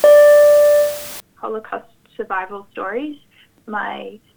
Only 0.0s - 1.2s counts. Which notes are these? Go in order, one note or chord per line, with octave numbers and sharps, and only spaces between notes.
D5